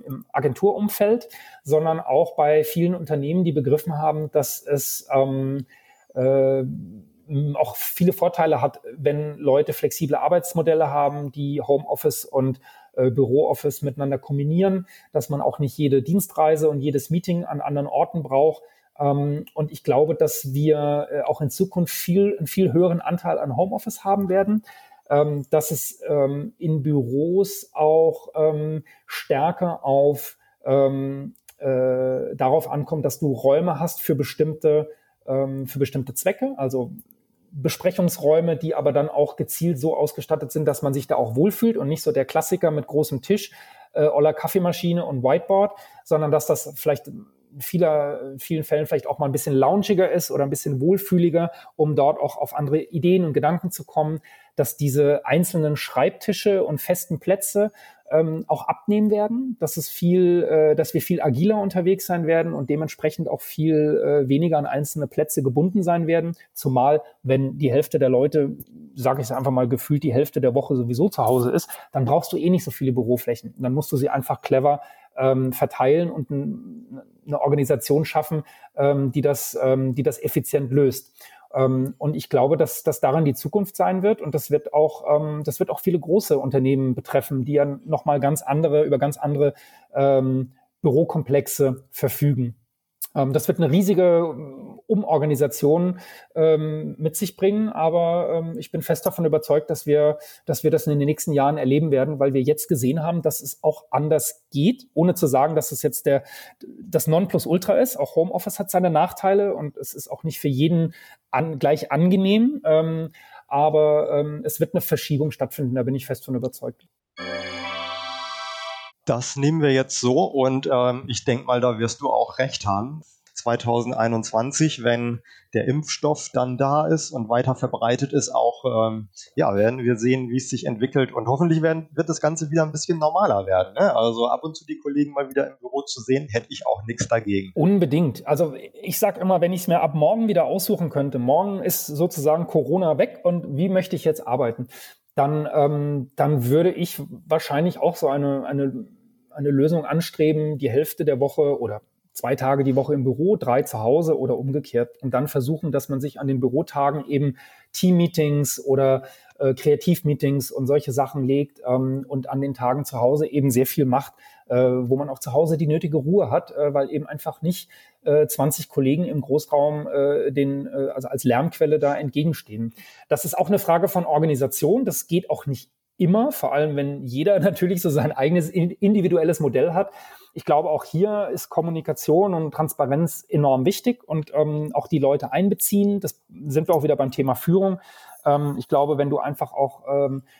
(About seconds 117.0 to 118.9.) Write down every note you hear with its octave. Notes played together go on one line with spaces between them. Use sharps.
F#2 C4 D5 G#6 C#7
E5 G5 B5 C#6 D6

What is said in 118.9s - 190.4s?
Das nehmen wir jetzt so und ähm, ich denke mal, da wirst du auch recht haben. 2021, wenn der Impfstoff dann da ist und weiter verbreitet ist, auch ähm, ja, werden wir sehen, wie es sich entwickelt und hoffentlich werden, wird das Ganze wieder ein bisschen normaler werden. Ne? Also ab und zu die Kollegen mal wieder im Büro zu sehen, hätte ich auch nichts dagegen. Unbedingt. Also ich sage immer, wenn ich es mir ab morgen wieder aussuchen könnte, morgen ist sozusagen Corona weg und wie möchte ich jetzt arbeiten? Dann, ähm, dann würde ich wahrscheinlich auch so eine, eine, eine Lösung anstreben, die Hälfte der Woche oder zwei Tage die Woche im Büro, drei zu Hause oder umgekehrt und dann versuchen, dass man sich an den Bürotagen eben Team-Meetings oder äh, Kreativ-Meetings und solche Sachen legt ähm, und an den Tagen zu Hause eben sehr viel macht, äh, wo man auch zu Hause die nötige Ruhe hat, äh, weil eben einfach nicht äh, 20 Kollegen im Großraum äh, den, äh, also als Lärmquelle da entgegenstehen. Das ist auch eine Frage von Organisation. Das geht auch nicht immer, vor allem wenn jeder natürlich so sein eigenes individuelles Modell hat ich glaube, auch hier ist Kommunikation und Transparenz enorm wichtig und ähm, auch die Leute einbeziehen. Das sind wir auch wieder beim Thema Führung. Ähm, ich glaube, wenn du einfach auch ähm,